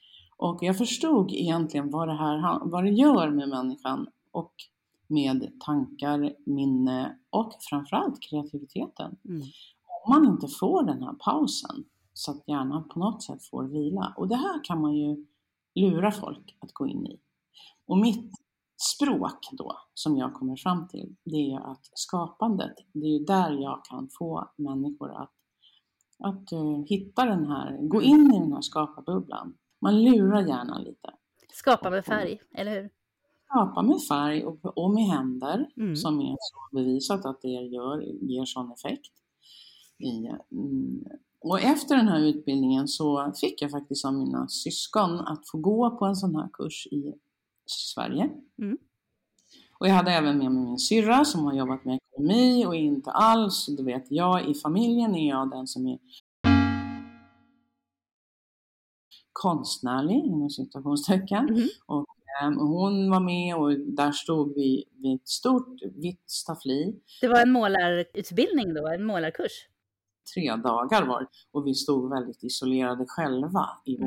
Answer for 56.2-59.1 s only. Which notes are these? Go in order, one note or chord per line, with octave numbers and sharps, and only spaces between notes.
F#2 A#3 C#4